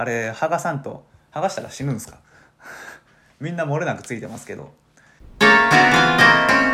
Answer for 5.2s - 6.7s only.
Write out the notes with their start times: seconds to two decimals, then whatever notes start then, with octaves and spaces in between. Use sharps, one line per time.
5.41 A3 A#3 C#4 A4 C#5
5.71 B3 C4 E4 F#4 D5 A#5
5.91 E3 F4 G#5
6.18 A3 A#3 C4 E4 D#5
6.49 C4 C#4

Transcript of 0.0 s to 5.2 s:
あれ剥がさんと剥がしたら死ぬんですか？みんな漏れなくついてますけど。